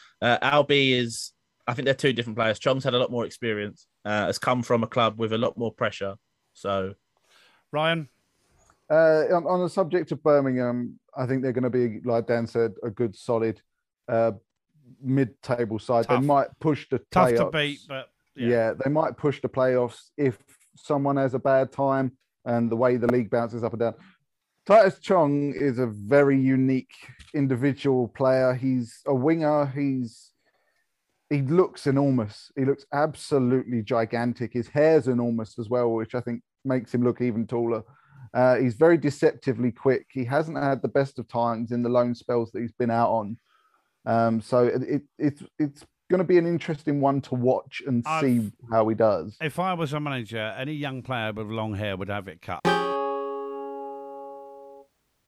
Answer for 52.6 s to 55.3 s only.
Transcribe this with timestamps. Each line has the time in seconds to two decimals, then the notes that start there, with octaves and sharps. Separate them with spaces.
52.65 F3 C#4 G4 G#4 G6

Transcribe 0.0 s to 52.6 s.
uh, Albie is I think they're two different players. Chong's had a lot more experience, uh, has come from a club with a lot more pressure. So, Ryan, uh, on, on, the subject of Birmingham, I think they're going to be, like Dan said, a good, solid uh, mid-table side. Tough. They might push the tough playoffs. to beat, but yeah. yeah, they might push the playoffs if someone has a bad time and the way the league bounces up and down. Titus Chong is a very unique individual player. He's a winger. He's he looks enormous. He looks absolutely gigantic. His hair's enormous as well, which I think makes him look even taller. Uh, he's very deceptively quick. He hasn't had the best of times in the loan spells that he's been out on. Um, so it, it, it's it's going to be an interesting one to watch and I've, see how he does. If I was a manager, any young player with long hair would have it cut.